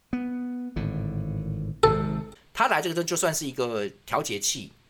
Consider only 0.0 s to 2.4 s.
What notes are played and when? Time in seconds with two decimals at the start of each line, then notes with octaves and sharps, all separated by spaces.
0.13 B3
0.76 G#1 A2 D3
1.83 G#1 G#2 C3 A4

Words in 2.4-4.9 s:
他来这个就就算是一个调节器，